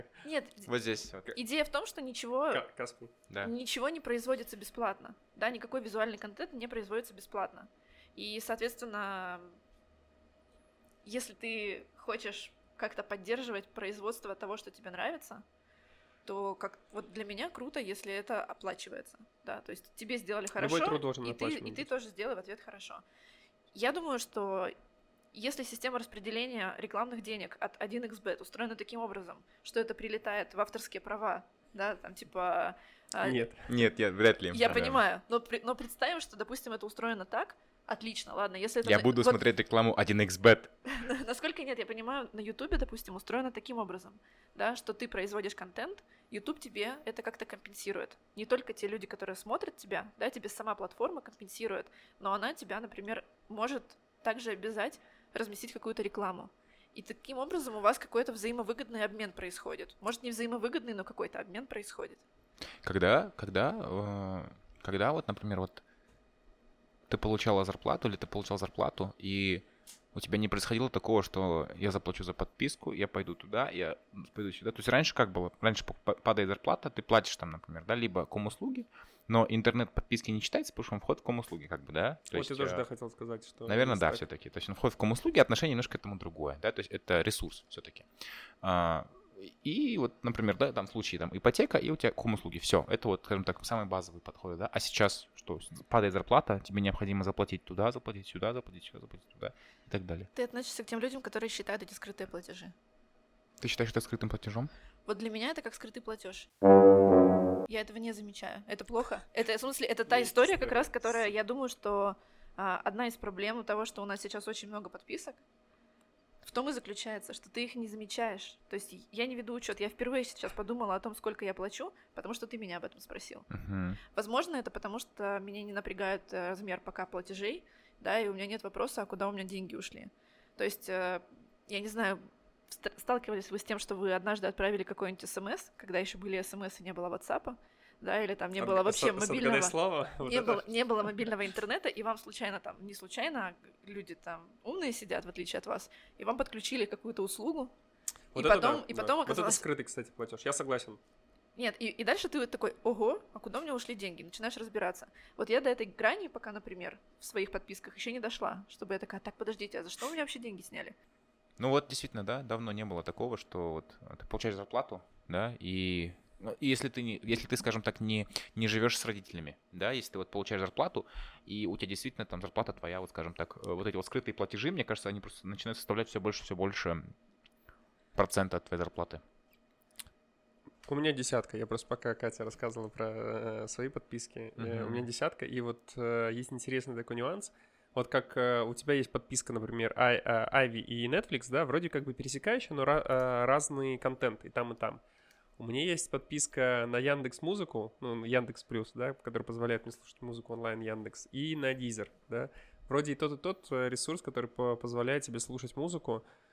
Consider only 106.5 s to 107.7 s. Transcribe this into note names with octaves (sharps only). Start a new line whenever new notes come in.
G2
F#2